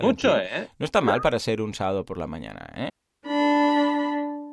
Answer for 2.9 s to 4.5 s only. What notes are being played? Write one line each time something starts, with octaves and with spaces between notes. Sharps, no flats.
D4 B5